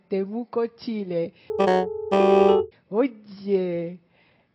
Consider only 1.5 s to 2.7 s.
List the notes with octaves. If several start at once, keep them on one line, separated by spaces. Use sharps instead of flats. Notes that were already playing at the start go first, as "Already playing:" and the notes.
Already playing: G#4 A4
G3
F#3
G3
F#4
G4
G#4
A4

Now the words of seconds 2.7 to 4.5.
Oye,